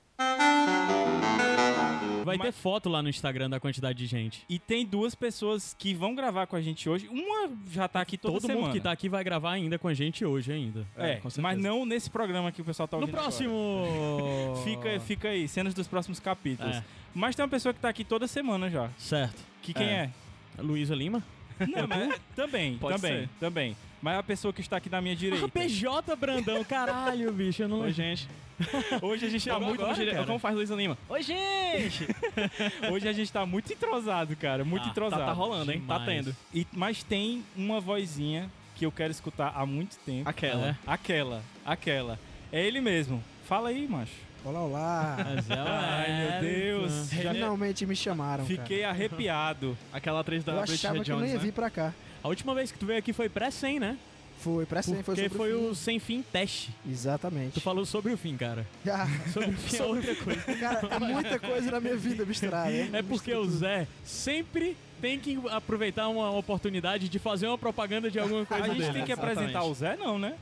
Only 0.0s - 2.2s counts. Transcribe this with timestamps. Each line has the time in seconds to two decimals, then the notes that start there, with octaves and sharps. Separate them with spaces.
0.19 C4
0.39 D4
0.67 F#3
0.88 G2
1.05 E2
1.21 A2
1.39 B3
1.57 B2
1.76 D#2
2.00 G#2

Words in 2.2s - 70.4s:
Vai mas... ter foto lá no Instagram da quantidade de gente. E tem duas pessoas que vão gravar com a gente hoje. Uma já tá aqui toda Todo semana. mundo que tá aqui vai gravar ainda com a gente hoje ainda. É, é mas não nesse programa que o pessoal tá ouvindo No próximo... fica, fica aí, cenas dos próximos capítulos. É. Mas tem uma pessoa que tá aqui toda semana já. Certo. Que quem é? é? Luísa Lima. Não, mas também, Pode também, ser. também. Mas a pessoa que está aqui na minha direita. Ah, PJ Brandão, caralho, bicho. Eu não... Oi, gente. Hoje a gente tá muito. Agora, como faz Luísa Lima? Oi, gente! Hoje a gente tá muito entrosado, cara. Muito ah, entrosado. Tá, tá rolando, hein? Tá Demais. Tendo. E, mas tem uma vozinha que eu quero escutar há muito tempo. Aquela. É. Aquela. Aquela. É ele mesmo. Fala aí, macho. Olá, olá. Ai, meu Deus. Finalmente me chamaram. Fiquei cara. arrepiado. Aquela atriz da Eu achava que eu não ia né? vir pra cá. A última vez que tu veio aqui foi pré-100, né? Foi, pré-100 foi sobre foi o, o Sem Fim Teste. Exatamente. Tu falou sobre o fim, cara. Ah, sobre o fim é outra coisa. Cara, é muita coisa na minha vida misturada. É porque o Zé sempre tem que aproveitar uma oportunidade de fazer uma propaganda de alguma coisa A gente dele. tem que apresentar o Zé, não, né?